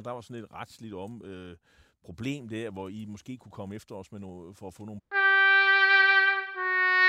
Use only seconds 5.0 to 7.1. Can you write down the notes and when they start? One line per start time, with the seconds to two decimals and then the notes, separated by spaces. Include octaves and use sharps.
5.14 G4
6.57 F#4